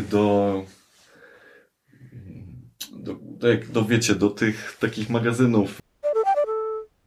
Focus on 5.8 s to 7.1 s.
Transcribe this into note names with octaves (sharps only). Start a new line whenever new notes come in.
D5
A4
G5
D5
A4